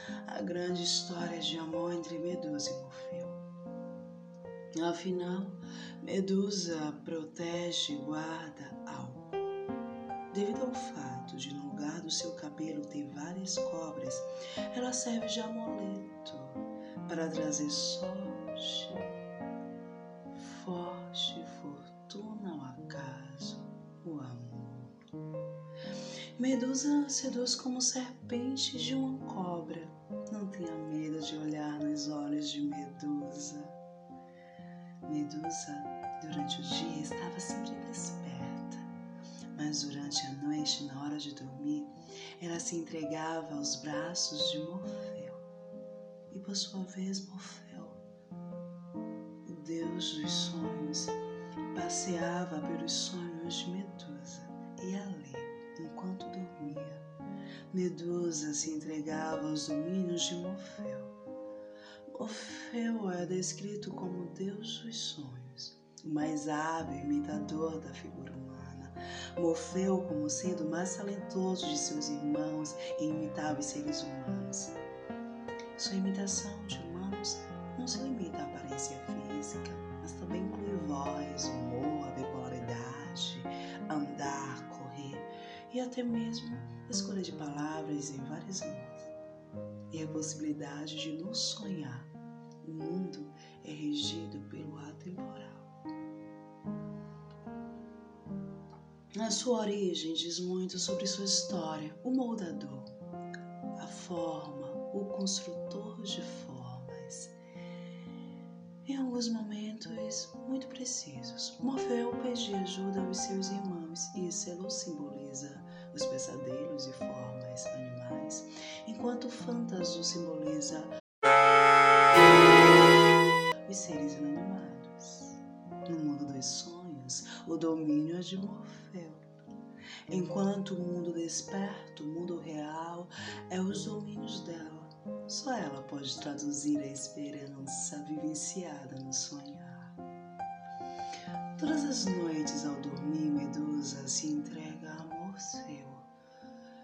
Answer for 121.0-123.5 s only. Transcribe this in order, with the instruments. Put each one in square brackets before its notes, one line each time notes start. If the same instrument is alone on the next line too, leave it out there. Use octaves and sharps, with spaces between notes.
[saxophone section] C#3 A4
[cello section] E3 G#4 A#4 [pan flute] F4 [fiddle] B4 B5